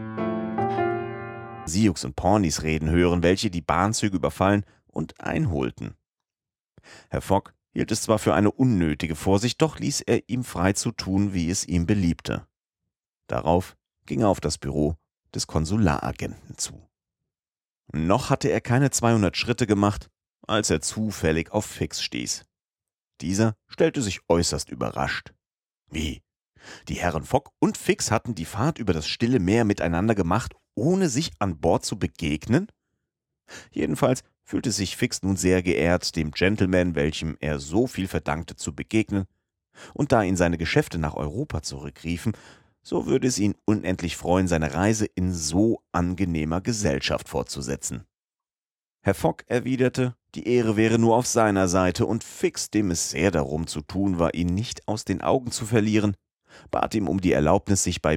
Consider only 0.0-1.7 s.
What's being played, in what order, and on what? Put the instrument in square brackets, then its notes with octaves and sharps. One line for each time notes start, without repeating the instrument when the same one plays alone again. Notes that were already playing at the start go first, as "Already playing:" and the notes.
Already playing: [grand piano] A2
F3 A3 E4
[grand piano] A#2 [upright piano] G4
[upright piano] F4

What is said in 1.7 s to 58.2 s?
Sioux und Pawneys reden hören, welche die Bahnzüge überfallen und einholten. Herr Fogg hielt es zwar für eine unnötige Vorsicht, doch ließ er ihm frei zu tun, wie es ihm beliebte. Darauf ging er auf das Büro des Konsularagenten zu. Noch hatte er keine 200 Schritte gemacht, als er zufällig auf Fix stieß. Dieser stellte sich äußerst überrascht. Wie? Die Herren Fogg und Fix hatten die Fahrt über das stille Meer miteinander gemacht, ohne sich an Bord zu begegnen? Jedenfalls fühlte sich Fix nun sehr geehrt, dem Gentleman, welchem er so viel verdankte, zu begegnen, und da ihn seine Geschäfte nach Europa zurückriefen, so würde es ihn unendlich freuen, seine Reise in so angenehmer Gesellschaft fortzusetzen. Herr Fogg erwiderte, die Ehre wäre nur auf seiner Seite, und Fix, dem es sehr darum zu tun war, ihn nicht aus den Augen zu verlieren, bat ihm um die Erlaubnis, sich bei